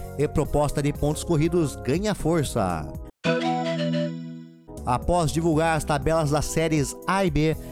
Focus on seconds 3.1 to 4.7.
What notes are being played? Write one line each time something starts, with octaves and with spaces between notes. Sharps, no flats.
E3 B3 E4 B4
E5
F#5
E5
D5
D5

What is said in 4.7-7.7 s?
Após divulgar as tabelas das séries A e B,